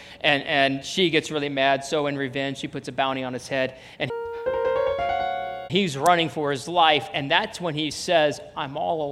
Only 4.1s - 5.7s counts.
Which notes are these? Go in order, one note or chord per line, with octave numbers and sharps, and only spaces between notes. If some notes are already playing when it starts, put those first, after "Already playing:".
Already playing: A#4
C5
A#4
C5
C#5
C#5
F5
F#5
F#5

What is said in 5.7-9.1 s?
he's running for his life. And that's when he says, I'm all